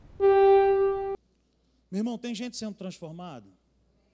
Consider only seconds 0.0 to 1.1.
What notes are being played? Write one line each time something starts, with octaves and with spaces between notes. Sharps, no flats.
G4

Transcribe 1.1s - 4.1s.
Meu irmão, tem gente sendo transformada?